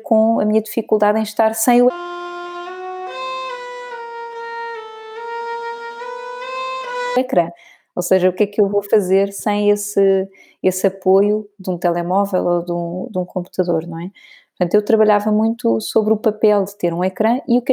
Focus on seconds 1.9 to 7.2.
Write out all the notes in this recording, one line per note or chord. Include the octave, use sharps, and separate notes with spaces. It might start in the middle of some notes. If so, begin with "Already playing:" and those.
Already playing: F4
F#4
C5
B4
A#4
A#4
A4
A#4
B4
C5
B4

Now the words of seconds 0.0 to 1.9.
com a minha dificuldade em estar sem o